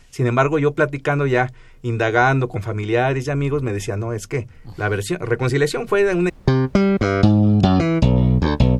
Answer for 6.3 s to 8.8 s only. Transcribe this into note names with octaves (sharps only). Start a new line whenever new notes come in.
C3
G3
G2
G#2
F#2
E3
B1
D2
B1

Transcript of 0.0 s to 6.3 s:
Sin embargo, yo platicando ya, indagando con familiares y amigos, me decía, no, es que la versión, reconciliación fue una